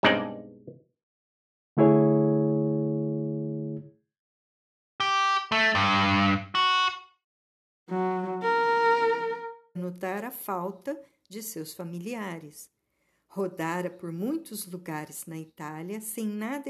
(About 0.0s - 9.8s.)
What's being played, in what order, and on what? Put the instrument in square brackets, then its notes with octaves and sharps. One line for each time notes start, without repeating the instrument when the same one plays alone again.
[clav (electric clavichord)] B1 G2 G#3 C4 D#4 D5
[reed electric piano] D3 A3 E4 G#4 C#5
[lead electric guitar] G4
A3
G2
F#4
[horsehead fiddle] F#3
A#4